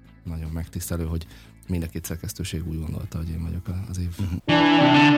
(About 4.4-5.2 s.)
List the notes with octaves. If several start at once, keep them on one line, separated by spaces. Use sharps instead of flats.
E3 D4
C3 D4
D3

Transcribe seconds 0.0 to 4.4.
nagyon megtisztelő, hogy mind a két szerkesztőség úgy gondolta, hogy én vagyok az év uh-huh.